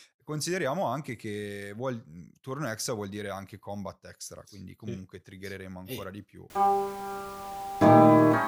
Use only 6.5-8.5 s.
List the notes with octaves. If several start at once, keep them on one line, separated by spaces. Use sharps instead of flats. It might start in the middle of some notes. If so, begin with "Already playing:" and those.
G3
A#2 D#3 G3 A3 D#4 E4
C#4 D#4